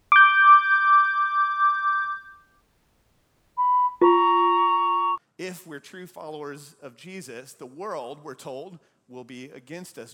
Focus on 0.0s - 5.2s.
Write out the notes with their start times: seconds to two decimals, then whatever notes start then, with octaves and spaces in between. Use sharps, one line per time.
0.12 D6 G6
3.57 B5
4.02 F4 A#5 C#6